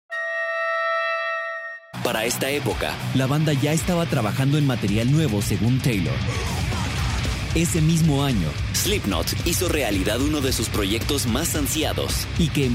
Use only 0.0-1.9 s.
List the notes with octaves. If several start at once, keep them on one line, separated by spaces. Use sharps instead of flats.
D5 E5 A#6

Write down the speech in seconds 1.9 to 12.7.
Para esta época, la banda ya estaba trabajando en material nuevo según Taylor. Ese mismo año, Slipknot hizo realidad uno de sus proyectos más ansiados y que en